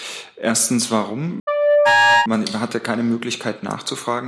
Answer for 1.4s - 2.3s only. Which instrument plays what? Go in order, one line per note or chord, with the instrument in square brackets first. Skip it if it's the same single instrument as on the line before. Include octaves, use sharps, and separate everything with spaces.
[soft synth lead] D5
[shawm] G#5 [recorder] A#5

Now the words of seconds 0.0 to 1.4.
Erstens, warum?